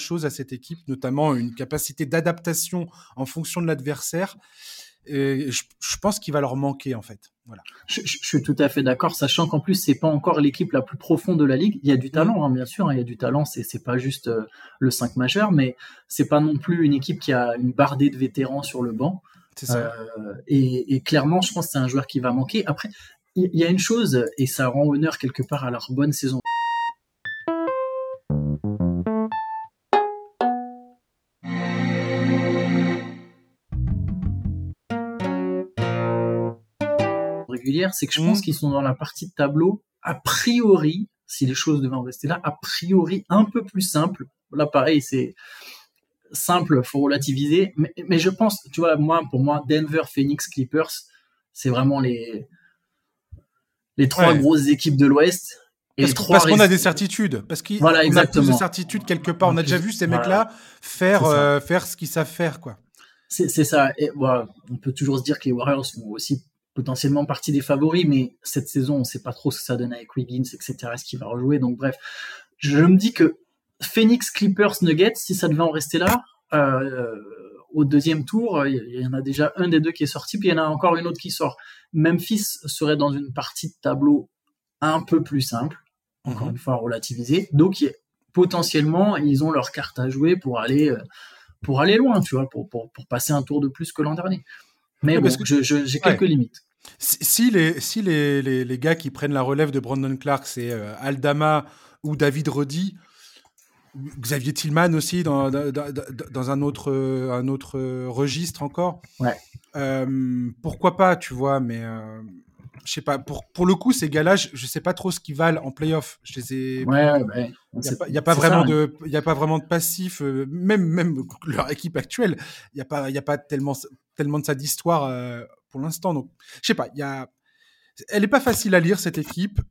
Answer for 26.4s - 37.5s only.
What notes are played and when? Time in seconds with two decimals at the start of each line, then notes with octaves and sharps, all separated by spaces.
26.46 A#5
27.25 A6
27.48 E4
27.67 C5
28.30 D2
28.64 G#2
28.80 F2
29.07 A3
29.32 A5
29.93 G#4
30.41 B3
31.42 A#2 F3 C4 A#6 B6 C#7
33.72 B1
33.87 C#2 F#2
34.08 E3 F#3
34.22 F#1 A#3
34.45 F1
34.90 A#3
35.20 F#3 C#4
35.78 A#2 F3
36.81 D4
36.99 E3 G4